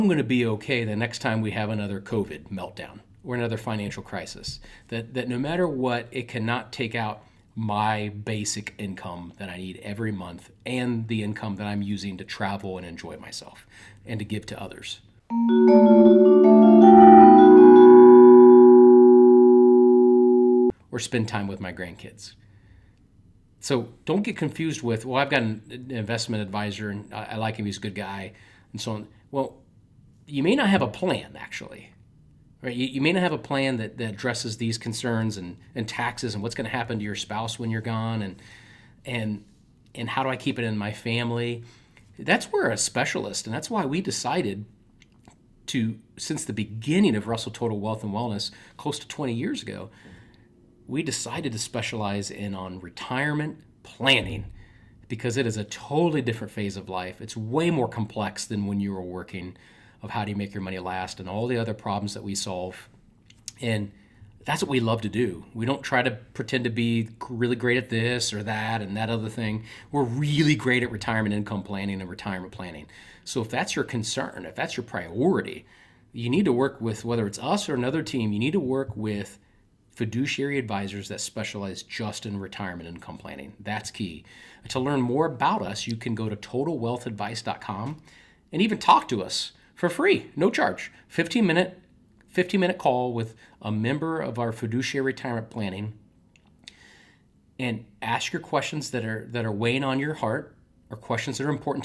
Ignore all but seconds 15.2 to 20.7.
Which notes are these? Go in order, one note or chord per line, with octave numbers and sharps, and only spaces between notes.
A#3
F#4
A3 D5
F4
F#4
D4
A3 E5
F4 F5
F#4 G5
D#4
B3
F#4
B3 G#5
F#4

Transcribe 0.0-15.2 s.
going to be okay the next time we have another COVID meltdown or another financial crisis. That, that no matter what, it cannot take out my basic income that I need every month and the income that I'm using to travel and enjoy myself and to give to others